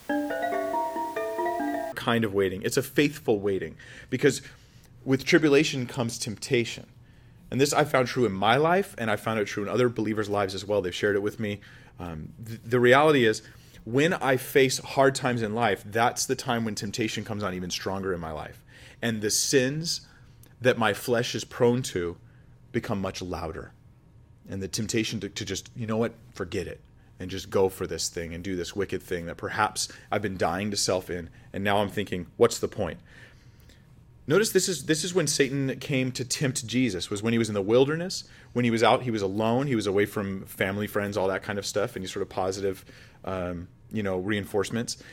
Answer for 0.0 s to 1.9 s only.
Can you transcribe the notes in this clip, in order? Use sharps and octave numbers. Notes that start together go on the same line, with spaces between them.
D4 D5
C5 E5
F5
G4 E5
E4
E4
A4 E5
F4
F5
D4
F5
E5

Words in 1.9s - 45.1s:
kind of waiting. It's a faithful waiting because with tribulation comes temptation. And this I found true in my life, and I found it true in other believers' lives as well. They've shared it with me. Um, th- the reality is, when I face hard times in life, that's the time when temptation comes on even stronger in my life. And the sins that my flesh is prone to become much louder. And the temptation to, to just, you know what, forget it and just go for this thing and do this wicked thing that perhaps I've been dying to self in. And now I'm thinking, what's the point? Notice this is this is when Satan came to tempt Jesus. Was when he was in the wilderness, when he was out, he was alone, he was away from family, friends, all that kind of stuff, any sort of positive, um, you know, reinforcements.